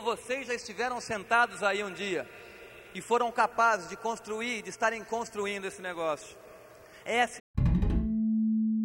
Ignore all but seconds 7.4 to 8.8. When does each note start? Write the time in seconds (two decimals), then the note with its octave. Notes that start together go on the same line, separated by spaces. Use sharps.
7.57 D3
7.65 E3
7.75 F#3
7.82 G#3
7.90 A3